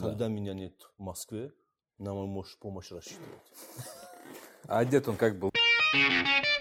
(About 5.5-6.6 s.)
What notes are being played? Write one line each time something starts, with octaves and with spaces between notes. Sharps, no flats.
A#4
D#5
C#3
F2
C#4
D5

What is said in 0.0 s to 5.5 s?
когда меня нет в Москве, нам можешь помощь рассчитывать. А одет он как был?